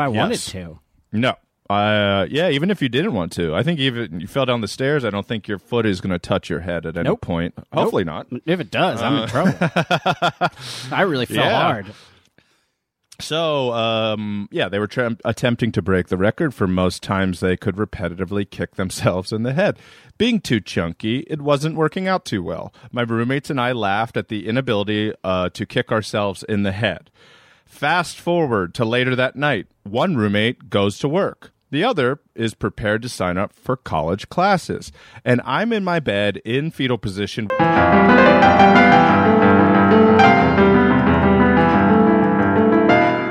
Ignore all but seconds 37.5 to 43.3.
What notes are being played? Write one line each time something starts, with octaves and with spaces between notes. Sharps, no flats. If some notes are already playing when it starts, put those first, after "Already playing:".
Already playing: C5
E3
F2
G3
B3 B4
C5
E3 D5
F2 G5
G3 G5
B3 F5
E3 G5
G2
A3
G2
E3
G2
A3
G2
G5
C3 F5
E2
G3
B3
C3
E2
G3
B3
E3
G2
A3
E4
E3
G2
A3
E4
B2 F5